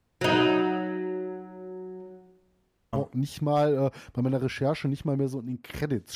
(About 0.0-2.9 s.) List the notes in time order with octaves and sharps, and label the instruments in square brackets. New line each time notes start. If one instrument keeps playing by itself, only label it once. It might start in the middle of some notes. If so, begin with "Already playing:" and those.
[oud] F#3 D#4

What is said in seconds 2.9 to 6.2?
und Hawk nicht mal äh, bei meiner Recherche nicht mal mehr so in den Credits